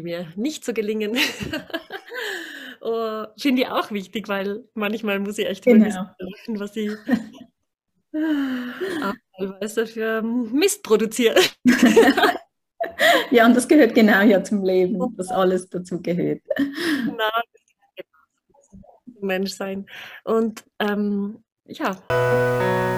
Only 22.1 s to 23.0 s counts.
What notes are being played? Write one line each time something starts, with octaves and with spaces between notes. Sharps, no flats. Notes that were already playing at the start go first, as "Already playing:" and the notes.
Already playing: B2 B4 E5
B3
F#3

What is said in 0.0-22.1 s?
mir nicht so gelingen. oh, Finde ich auch wichtig, weil manchmal muss ich echt genau. was ich teilweise für Mist produziere. ja, und das gehört genau ja zum Leben, dass alles dazu gehört. Genau, Mensch sein. Und ähm, ja,